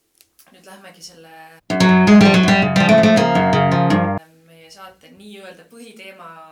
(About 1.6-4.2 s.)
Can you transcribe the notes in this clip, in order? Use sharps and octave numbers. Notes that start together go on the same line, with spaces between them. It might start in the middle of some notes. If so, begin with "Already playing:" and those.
F#2
F#3
F#2
F#2 G#3
F3 G3
F#3
F#2 G3
C#3
F3 G3
A3
F3
A3
C#3 A#3
F#2
C#3
F3
G2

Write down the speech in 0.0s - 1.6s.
nüüd lähmegi selle